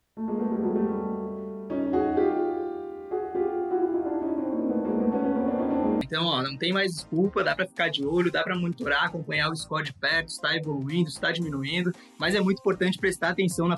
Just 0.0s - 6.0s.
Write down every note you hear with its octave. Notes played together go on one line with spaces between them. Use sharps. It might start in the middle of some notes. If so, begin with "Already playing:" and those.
A3
G#3 A#3
A3 B3
G3 A3
F#3 G#3
G3 A3
C#4 D#4
F#4 G#4
F4 G4
F#4 G#4
F4 G4
E4 F#4
E4 F#4
D#4 F4
D4 E4
C#4 D#4
C4 D4
A#3 C4
A3 B3
G#3 A#3
A3 B3
B3 C#4
B3 C#4
A#3 C4
C4 D4
C#4 D#4
C4 D4
G#3 A#3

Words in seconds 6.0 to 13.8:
Então, ó, não tem mais desculpa, dá para ficar de olho, dá para monitorar, acompanhar o score de perto, está evoluindo, está diminuindo, mas é muito importante prestar atenção na